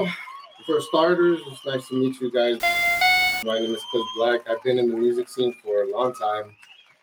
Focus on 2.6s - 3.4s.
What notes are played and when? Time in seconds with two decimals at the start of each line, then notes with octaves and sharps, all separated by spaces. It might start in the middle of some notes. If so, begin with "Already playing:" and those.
2.63 F5
3.02 F#5